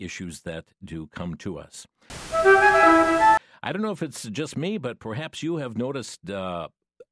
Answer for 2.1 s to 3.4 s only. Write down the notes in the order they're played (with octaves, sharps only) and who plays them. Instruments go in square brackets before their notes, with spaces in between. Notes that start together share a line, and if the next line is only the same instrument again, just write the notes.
[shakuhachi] E5
G4
G#5
E5
E4
E5
A5